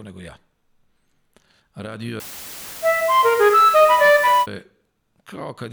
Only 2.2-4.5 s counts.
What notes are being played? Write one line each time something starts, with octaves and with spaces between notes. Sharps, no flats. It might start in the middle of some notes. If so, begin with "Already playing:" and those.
E5
C6
A#4
G#4
E6
D#5
B5
D5
B5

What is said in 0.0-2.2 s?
nego ja. Radio